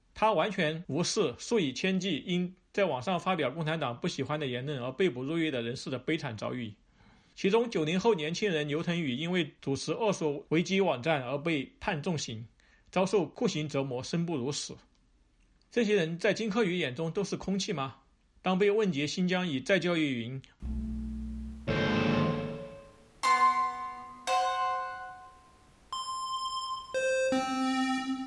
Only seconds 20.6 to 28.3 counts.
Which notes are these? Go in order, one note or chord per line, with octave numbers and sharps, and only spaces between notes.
B1 A3
G#1 D#2 G#2 D3 F3 A4 C5 C#5
B3 C6
C5 F#5
C6
C5
C4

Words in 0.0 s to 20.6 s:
他完全无视数以千计因在网上发表共产党不喜欢的言论而被捕入狱的人士的悲惨遭遇。其中，九零后年轻人牛腾宇因为主持恶俗维基网站而被判重刑，遭受酷刑折磨，生不如死。这些人在金科宇眼中都是空气吗？当被问及新疆以再教育营